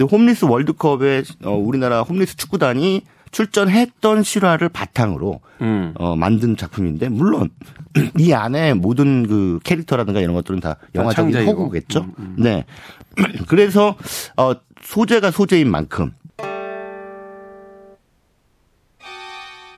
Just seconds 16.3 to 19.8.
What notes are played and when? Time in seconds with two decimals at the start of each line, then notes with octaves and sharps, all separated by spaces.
16.39 G3 A3
19.01 F#4 G5 A5 D6 D#6